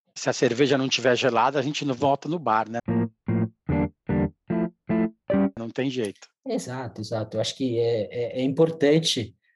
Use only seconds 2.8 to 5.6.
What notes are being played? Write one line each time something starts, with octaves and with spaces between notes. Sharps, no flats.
A2 F3 A#3
A2 F3 A#3
E2 D3 G3 A#3 D4
E2 D3 G3 A#3 D4
F3 A3 E4
F3 A3 E4
G3 C#4 G4 D5